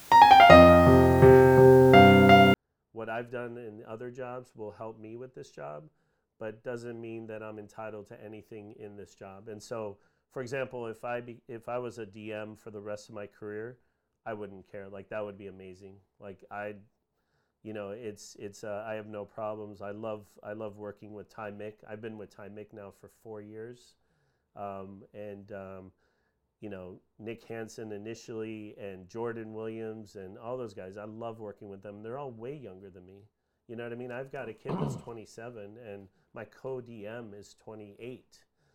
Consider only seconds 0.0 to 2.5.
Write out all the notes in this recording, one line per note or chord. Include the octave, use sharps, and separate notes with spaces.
A#5
G#5
G5
F5
F2 D#5
C3
C3
C3
G2 F5
F5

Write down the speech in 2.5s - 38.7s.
What I've done in other jobs will help me with this job, but doesn't mean that I'm entitled to anything in this job. And so, for example, if I be, if I was a DM for the rest of my career, I wouldn't care. Like that would be amazing. Like I, you know, it's it's uh, I have no problems. I love I love working with Ty Mick. I've been with Ty Mick now for four years, um, and um, you know Nick Hansen initially and Jordan Williams and all those guys. I love working with them. They're all way younger than me. You know what I mean? I've got a kid that's 27 and my co DM is 28.